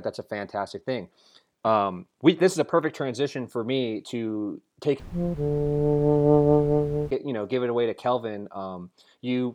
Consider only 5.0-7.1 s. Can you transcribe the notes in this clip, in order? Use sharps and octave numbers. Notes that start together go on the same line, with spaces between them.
F3
D3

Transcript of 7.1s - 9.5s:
it, you know, give it away to Kelvin. Um, you,